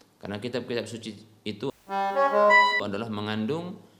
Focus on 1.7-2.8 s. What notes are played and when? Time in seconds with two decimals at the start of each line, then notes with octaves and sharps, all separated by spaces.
1.89 G3
2.15 C#4
2.32 G#3
2.49 B5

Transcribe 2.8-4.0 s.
adalah mengandung